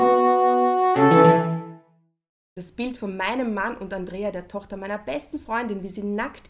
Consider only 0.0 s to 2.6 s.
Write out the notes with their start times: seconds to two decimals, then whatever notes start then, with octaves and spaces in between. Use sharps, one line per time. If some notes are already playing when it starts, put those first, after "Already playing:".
Already playing: B3 F#4
0.96 C#3 A4
1.11 E3
1.24 E3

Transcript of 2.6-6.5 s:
Das Bild von meinem Mann und Andrea, der Tochter meiner besten Freundin, wie sie nackt